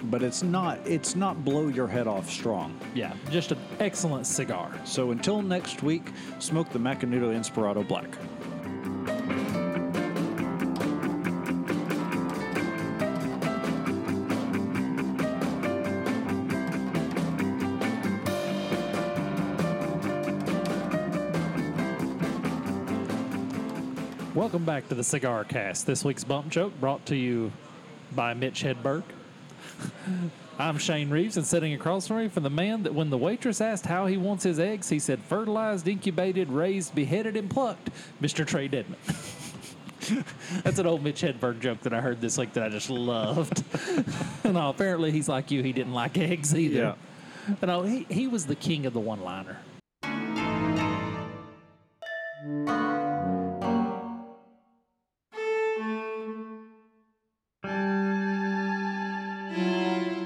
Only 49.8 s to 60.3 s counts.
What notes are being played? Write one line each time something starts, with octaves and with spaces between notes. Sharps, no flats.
D3 E3 A3 B3 C#4 D#4 F#4
A1 G2 F4 A4 F5
F4 A4 D5 A#5
E5 A6
D3
A3 B3 F4 F#4 F5
F#2
F#3 G3 A#3
A4
A3
G3 G#5 A5
F#3 E4 F4